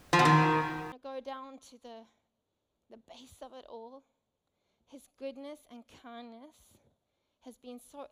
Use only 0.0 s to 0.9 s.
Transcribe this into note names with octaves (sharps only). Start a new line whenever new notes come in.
F3
B2
D#3